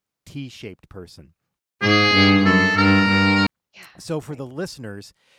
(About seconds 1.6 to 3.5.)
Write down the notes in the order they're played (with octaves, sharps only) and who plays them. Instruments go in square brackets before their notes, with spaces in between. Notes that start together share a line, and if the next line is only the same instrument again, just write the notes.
[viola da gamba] G#2 [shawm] G#4
[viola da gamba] G2
[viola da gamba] F#2 [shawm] A4
[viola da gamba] G2 [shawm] A#4
[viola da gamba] G2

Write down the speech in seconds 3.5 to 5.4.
Yeah. So for the listeners,